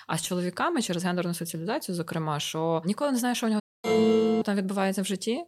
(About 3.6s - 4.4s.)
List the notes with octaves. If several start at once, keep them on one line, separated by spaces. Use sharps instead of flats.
A2 F3 A#3